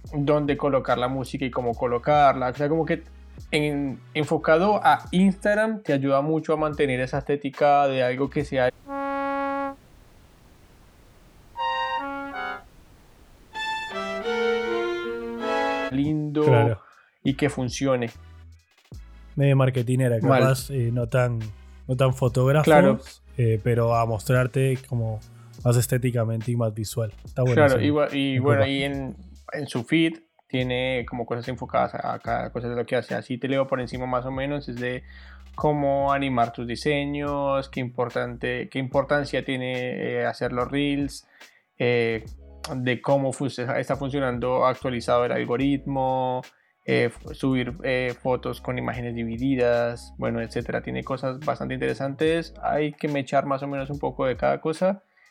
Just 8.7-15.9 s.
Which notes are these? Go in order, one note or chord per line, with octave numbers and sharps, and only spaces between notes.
C#4
C5 G5 A#5
C#4
G3 C4 G#4 F5 F#5
A5
G3 G4 E5
A3 A4 A#4 F#5
F4
A#3
C#4 A4 B4 E5 G#5